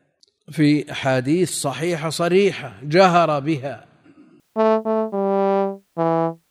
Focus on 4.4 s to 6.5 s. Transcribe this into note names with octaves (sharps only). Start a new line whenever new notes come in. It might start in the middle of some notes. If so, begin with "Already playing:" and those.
A3
A3
G3
E3